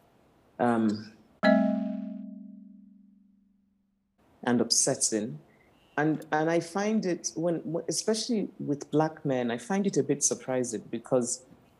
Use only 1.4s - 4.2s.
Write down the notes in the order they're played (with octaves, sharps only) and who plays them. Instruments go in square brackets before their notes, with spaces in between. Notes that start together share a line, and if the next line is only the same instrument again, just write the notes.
[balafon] G3 A3 C4 D#5 E5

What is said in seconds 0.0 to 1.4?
um,